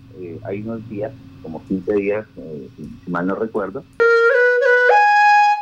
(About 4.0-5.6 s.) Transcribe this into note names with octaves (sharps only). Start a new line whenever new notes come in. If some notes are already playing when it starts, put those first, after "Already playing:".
Already playing: A#4
C#5
B4
C#5
B4
G#5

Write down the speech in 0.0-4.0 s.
eh, hay unos días, como 15 días, eh, si, mal no recuerdo,